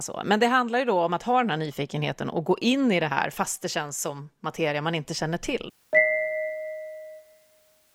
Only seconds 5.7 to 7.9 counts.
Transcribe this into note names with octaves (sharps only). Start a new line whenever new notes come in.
D#5 B6 C7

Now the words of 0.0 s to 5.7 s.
Så. Men det handlar ju då om att ha den här nyfikenheten och gå in i det här fast det känns som materia man inte känner till.